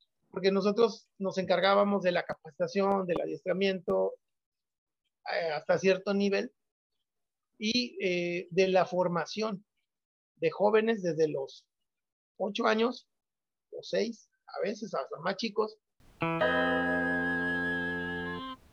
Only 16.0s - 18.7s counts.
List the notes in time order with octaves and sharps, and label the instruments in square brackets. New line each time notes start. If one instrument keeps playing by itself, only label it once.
[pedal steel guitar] E3 [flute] B5
[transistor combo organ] F2 A4 [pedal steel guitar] C4 [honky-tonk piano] B4 D#5 [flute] G#6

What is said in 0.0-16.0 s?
Porque nosotros nos encargábamos de la capacitación, del adiestramiento eh, hasta cierto nivel y eh, de la formación de jóvenes desde los 8 años o 6, a veces hasta más chicos,